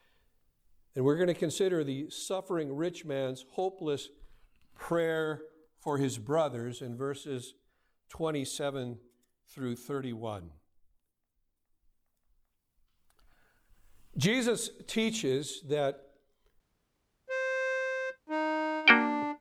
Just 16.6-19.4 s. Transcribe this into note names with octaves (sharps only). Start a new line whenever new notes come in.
C5
D#4
A#3 D4 F#4 G5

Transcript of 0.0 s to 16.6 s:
And we're going to consider the suffering rich man's hopeless prayer for his brothers in verses 27 through 31. Jesus teaches that